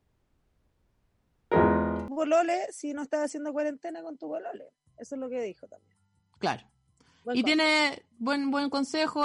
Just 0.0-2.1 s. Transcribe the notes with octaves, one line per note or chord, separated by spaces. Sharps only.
E2 F3 G#3 A#4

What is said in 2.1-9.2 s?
polole si no estás haciendo cuarentena con tu polole. Eso es lo que dijo también. Claro. Buen y consejo. tiene buen, buen consejo,